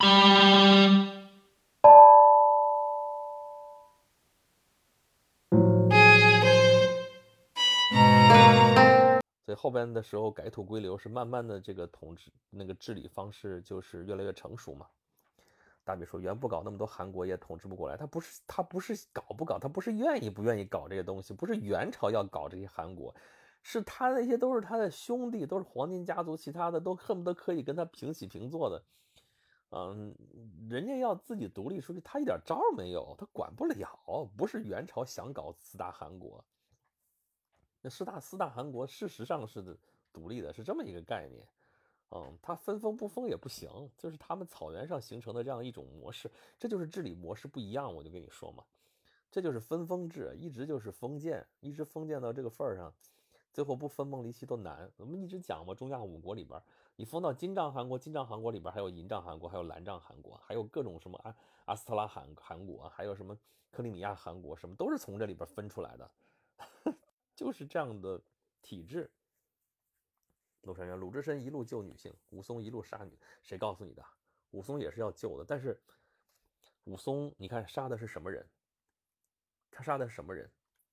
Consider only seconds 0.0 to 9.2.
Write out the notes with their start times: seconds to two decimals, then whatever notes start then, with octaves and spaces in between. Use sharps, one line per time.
0.01 G3 B5
1.84 D5 A5 B5
5.52 A2 F3 F#3
5.92 G#4
6.44 C5
7.57 B5
7.93 G#2 B2 A#5
8.30 A#3 B4
8.76 C4